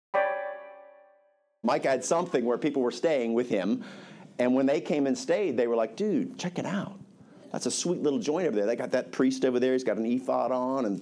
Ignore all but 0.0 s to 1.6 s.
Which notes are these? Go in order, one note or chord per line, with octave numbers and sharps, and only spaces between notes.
C#5 D5 G5 B5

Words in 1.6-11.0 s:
Micah had something where people were staying with him. And when they came and stayed, they were like, dude, check it out. That's a sweet little joint over there. They got that priest over there. He's got an ephod on, and